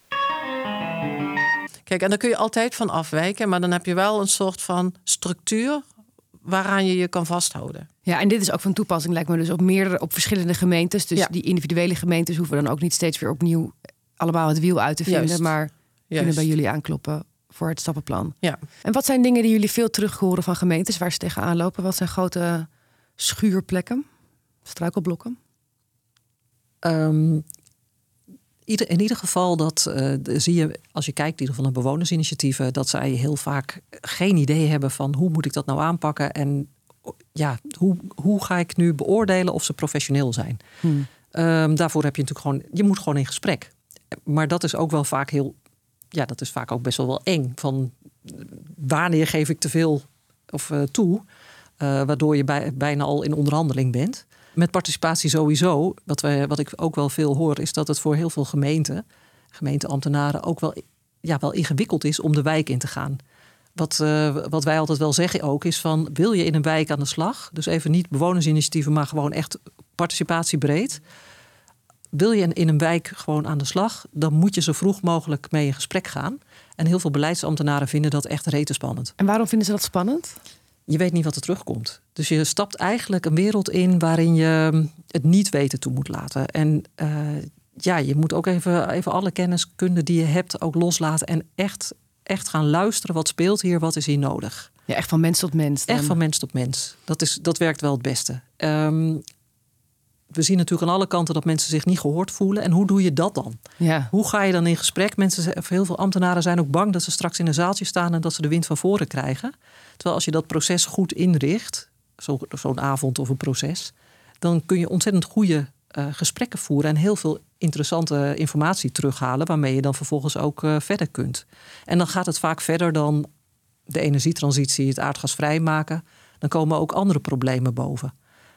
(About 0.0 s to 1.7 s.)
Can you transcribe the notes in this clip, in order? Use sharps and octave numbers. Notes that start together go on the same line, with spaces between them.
C#5
D#4
C4
G#3
E3
D3
G3
A#5
D4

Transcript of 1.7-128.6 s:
kijk, en daar kun je altijd van afwijken, maar dan heb je wel een soort van structuur waaraan je je kan vasthouden. Ja, en dit is ook van toepassing, lijkt me dus op meerdere, op verschillende gemeentes. Dus die individuele gemeentes hoeven dan ook niet steeds weer opnieuw allemaal het wiel uit te vinden, maar Juist. kunnen bij jullie aankloppen voor het stappenplan. Ja. En wat zijn dingen die jullie veel terug horen van gemeentes waar ze tegenaan lopen? Wat zijn grote schuurplekken, struikelblokken? Um, in ieder geval, dat uh, zie je als je kijkt in ieder geval naar bewonersinitiatieven, dat zij heel vaak geen idee hebben van hoe moet ik dat nou aanpakken en ja, hoe, hoe ga ik nu beoordelen of ze professioneel zijn. Hmm. Um, daarvoor heb je natuurlijk gewoon, je moet gewoon in gesprek. Maar dat is ook wel vaak heel, ja, dat is vaak ook best wel wel eng. Van wanneer geef ik te veel of uh, toe, uh, waardoor je bij, bijna al in onderhandeling bent. Met participatie sowieso, wat, wij, wat ik ook wel veel hoor, is dat het voor heel veel gemeenten, gemeenteambtenaren, ook wel, ja, wel ingewikkeld is om de wijk in te gaan. Wat, uh, wat wij altijd wel zeggen ook is van wil je in een wijk aan de slag, dus even niet bewonersinitiatieven, maar gewoon echt participatiebreed. Wil je in een wijk gewoon aan de slag, dan moet je zo vroeg mogelijk mee in gesprek gaan. En heel veel beleidsambtenaren vinden dat echt rete spannend. En waarom vinden ze dat spannend? je weet niet wat er terugkomt. Dus je stapt eigenlijk een wereld in waarin je het niet weten toe moet laten. En uh, ja, je moet ook even, even alle kenniskunde die je hebt ook loslaten en echt, echt gaan luisteren. Wat speelt hier? Wat is hier nodig? Ja, echt van mens tot mens. Dan. Echt van mens tot mens. Dat, is, dat werkt wel het beste. Um, we zien natuurlijk aan alle kanten dat mensen zich niet gehoord voelen. En hoe doe je dat dan? Ja. Hoe ga je dan in gesprek? Mensen, heel veel ambtenaren zijn ook bang dat ze straks in een zaaltje staan en dat ze de wind van voren krijgen. Terwijl als je dat proces goed inricht, zo'n avond of een proces, dan kun je ontzettend goede uh, gesprekken voeren en heel veel interessante informatie terughalen, waarmee je dan vervolgens ook uh, verder kunt. En dan gaat het vaak verder dan de energietransitie, het aardgas vrijmaken. Dan komen ook andere problemen boven.